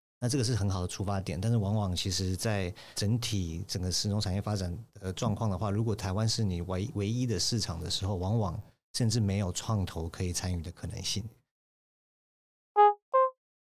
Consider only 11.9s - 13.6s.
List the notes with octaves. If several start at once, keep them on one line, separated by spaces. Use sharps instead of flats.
G#4
C5